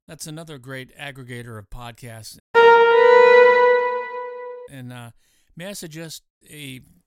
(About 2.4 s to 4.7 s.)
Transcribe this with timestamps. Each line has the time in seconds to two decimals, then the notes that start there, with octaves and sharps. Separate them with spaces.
2.55 A#4
2.94 B4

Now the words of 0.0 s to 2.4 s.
That's another great aggregator of podcasts.